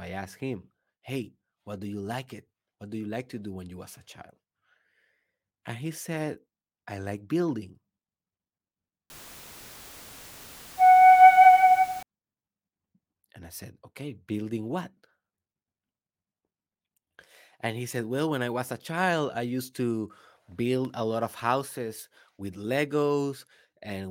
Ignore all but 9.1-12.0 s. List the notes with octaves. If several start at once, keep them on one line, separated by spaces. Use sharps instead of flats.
F#5